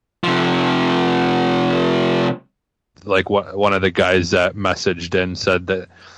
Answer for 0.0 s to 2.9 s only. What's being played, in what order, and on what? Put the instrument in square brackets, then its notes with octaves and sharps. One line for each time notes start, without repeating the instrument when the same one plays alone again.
[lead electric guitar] C3 F3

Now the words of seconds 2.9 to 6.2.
like what one of the guys that messaged in said that